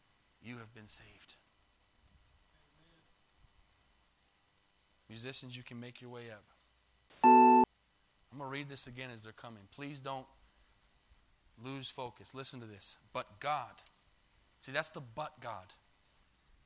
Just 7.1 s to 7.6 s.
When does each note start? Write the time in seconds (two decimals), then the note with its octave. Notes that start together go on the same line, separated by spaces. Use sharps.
7.24 B3 F#4 A4 A5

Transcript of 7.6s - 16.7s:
I'm going to read this again as they're coming. Please don't lose focus. Listen to this. But God. See, that's the but God.